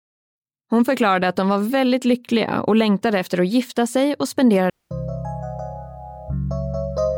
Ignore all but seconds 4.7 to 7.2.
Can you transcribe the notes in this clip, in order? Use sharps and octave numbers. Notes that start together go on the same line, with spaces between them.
C2 C3 E3 C5 D#5
C#5 E5
E5 G#5
D#5 F#5
D#5 F#5
C#2 C#3 F#3
C#5 E5
C#5 E5
C5 D#5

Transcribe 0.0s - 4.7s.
Hon förklarade att de var väldigt lyckliga och längtade efter att gifta sig och spendera